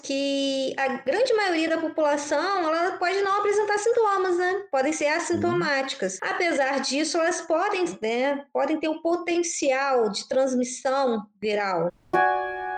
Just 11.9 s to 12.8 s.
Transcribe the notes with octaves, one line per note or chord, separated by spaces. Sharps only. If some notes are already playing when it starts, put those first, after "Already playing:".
F#4 D5 G#5